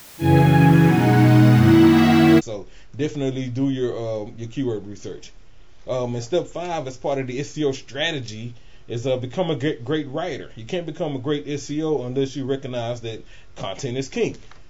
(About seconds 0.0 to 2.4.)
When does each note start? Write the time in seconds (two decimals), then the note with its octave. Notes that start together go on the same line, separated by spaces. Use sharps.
0.17 F#2 C#3 E3 G#5
0.52 G#5
0.85 B2 G#3 D#4 F#5
1.54 F#2 D#3 A#3 E4 F#5
1.88 E5